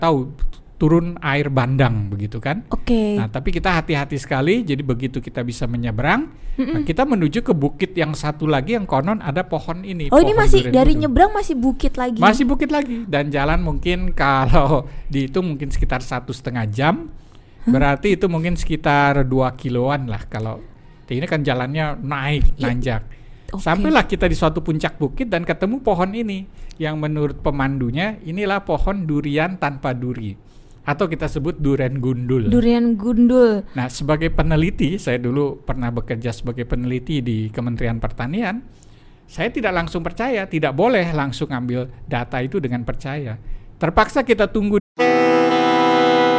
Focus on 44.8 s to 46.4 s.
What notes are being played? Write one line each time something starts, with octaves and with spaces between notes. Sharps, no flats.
C3 E3 B3
B3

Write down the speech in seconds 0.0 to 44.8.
tahu turun air bandang begitu kan? Oke. Nah, tapi kita hati-hati sekali. Jadi begitu kita bisa menyeberang, nah, kita menuju ke bukit yang satu lagi yang konon ada pohon ini. oh, ini pohon masih durian dari nyebrang masih bukit lagi. Masih bukit lagi dan jalan mungkin kalau dihitung mungkin sekitar satu setengah jam. Berarti itu mungkin sekitar dua kiloan lah kalau ini kan jalannya naik Ya. nanjak. Oke. Sampailah kita di suatu puncak bukit dan ketemu pohon ini yang menurut pemandunya inilah pohon durian tanpa duri atau kita sebut durian gundul. Durian gundul. Nah, sebagai peneliti, saya dulu pernah bekerja sebagai peneliti di Kementerian Pertanian. Saya tidak langsung percaya, tidak boleh langsung ambil data itu dengan percaya. Terpaksa kita tunggu